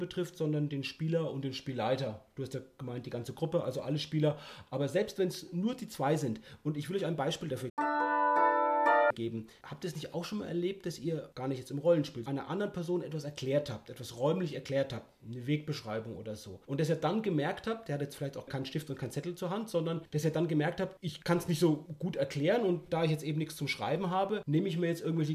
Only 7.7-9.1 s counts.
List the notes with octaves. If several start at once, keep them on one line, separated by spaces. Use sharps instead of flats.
D4 E5
B4
E4 A4
A#4 D5 D#5 F5